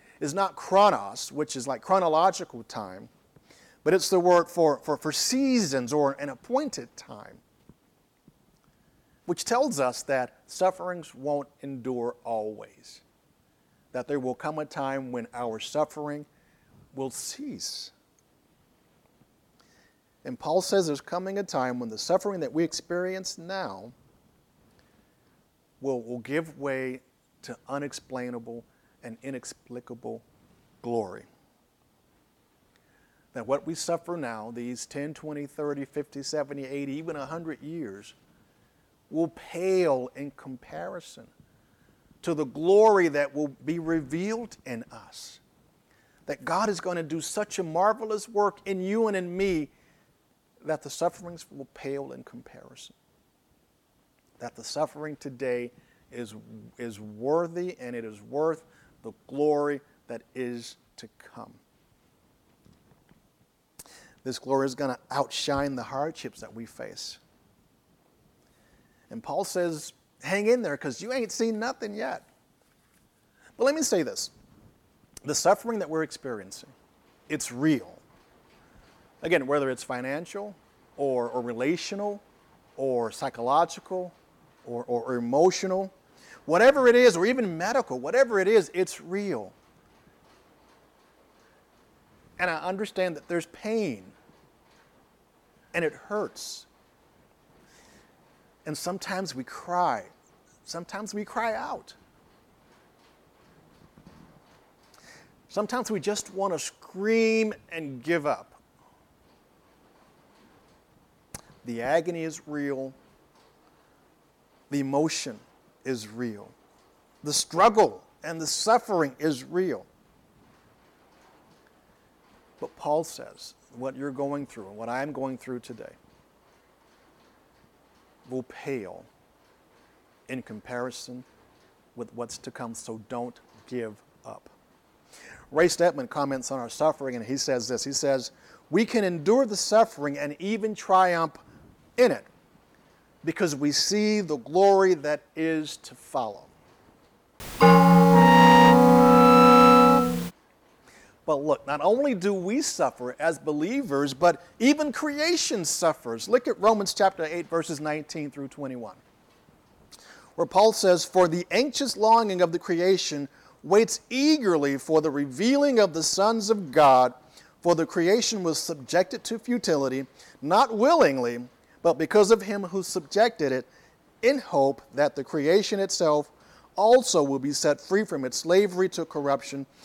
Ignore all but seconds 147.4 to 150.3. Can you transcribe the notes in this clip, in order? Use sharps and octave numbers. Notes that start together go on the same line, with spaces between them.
F3 C#4 A#4 C6
B3 A#5
E6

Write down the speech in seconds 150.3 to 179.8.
But look, not only do we suffer as believers, but even creation suffers. Look at Romans chapter 8, verses 19 through 21, where Paul says, For the anxious longing of the creation waits eagerly for the revealing of the sons of God. For the creation was subjected to futility, not willingly, but because of him who subjected it, in hope that the creation itself also will be set free from its slavery to corruption